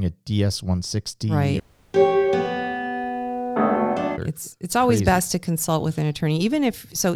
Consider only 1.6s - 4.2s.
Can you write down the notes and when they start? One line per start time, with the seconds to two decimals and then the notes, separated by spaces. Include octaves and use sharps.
1.94 G4 C#5
2.33 B3
3.56 G#1 A3
3.97 D4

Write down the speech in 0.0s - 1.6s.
a DS 160. right.